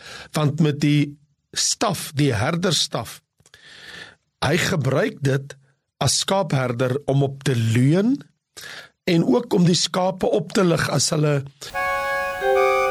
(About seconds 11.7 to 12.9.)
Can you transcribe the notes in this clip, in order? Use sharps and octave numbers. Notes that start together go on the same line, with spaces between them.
C#5 F#5 G#5
G4 C5 G5
F#5 D6 D#6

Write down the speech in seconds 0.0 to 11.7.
Want met die staf, die herderstaf, hy gebruik dit as skaapherder om op te leun en ook om die skape op te lig as hulle